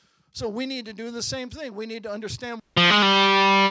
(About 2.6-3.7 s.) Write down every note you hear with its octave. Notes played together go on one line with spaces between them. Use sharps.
F3
G#3
G3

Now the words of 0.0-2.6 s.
So we need to do the same thing. We need to understand